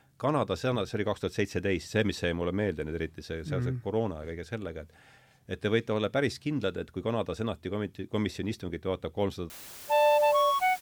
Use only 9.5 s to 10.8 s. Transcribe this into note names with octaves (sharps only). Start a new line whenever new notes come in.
D5 A5
A5
C#6
F#5